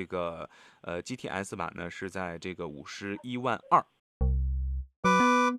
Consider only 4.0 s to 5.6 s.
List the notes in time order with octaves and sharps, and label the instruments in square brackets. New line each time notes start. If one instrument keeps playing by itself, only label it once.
[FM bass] C2
[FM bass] F#3 [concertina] B4 D6
[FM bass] B3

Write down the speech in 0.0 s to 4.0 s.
个 呃，GTS 版呢是在这个五十一万二